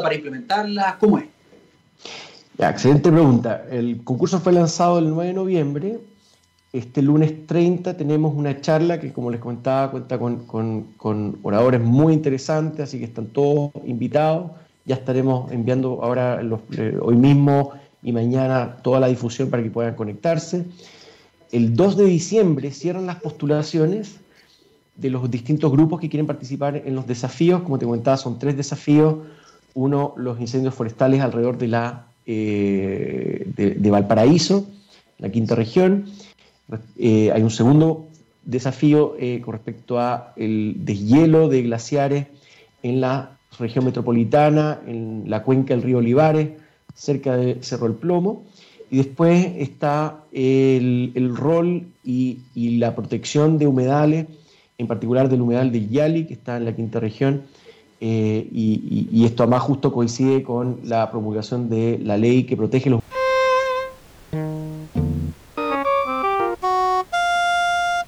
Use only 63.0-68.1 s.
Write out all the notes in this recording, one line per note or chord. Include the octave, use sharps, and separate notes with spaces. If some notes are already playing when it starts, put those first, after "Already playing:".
C5
D#3
E2 D3 F3 A#3
D4 A#4 D#6
C#4
C#5 D6
C4
G4
F4 A#4
F#4
F5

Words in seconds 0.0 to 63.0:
para implementarlas. ¿Cómo es? excelente pregunta. El concurso fue lanzado el 9 de noviembre. Este lunes 30 tenemos una charla que, como les comentaba, cuenta con, con oradores muy interesantes, así que están todos invitados. Ya estaremos enviando ahora eh, hoy mismo y mañana toda la difusión para que puedan conectarse. El 2 de diciembre cierran las postulaciones de los distintos grupos que quieren participar en los desafíos. Como te comentaba, son tres desafíos. Uno, los incendios forestales alrededor de, la, eh, de, Valparaíso, la quinta región. Eh, hay un segundo desafío con respecto a el deshielo de glaciares en la región metropolitana, en la cuenca del río Olivares, cerca de Cerro el Plomo. Y después está el, rol y, la protección de humedales, en particular del humedal de Yali, que está en la quinta región, eh, y, esto además justo coincide con la promulgación de la ley que protege los